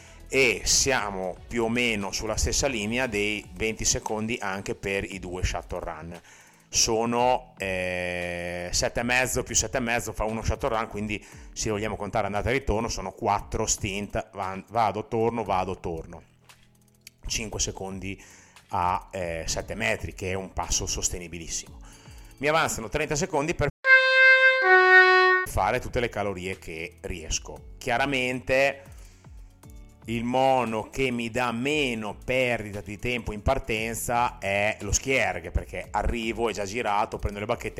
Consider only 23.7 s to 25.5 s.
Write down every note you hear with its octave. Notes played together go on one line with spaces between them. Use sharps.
C5
F#4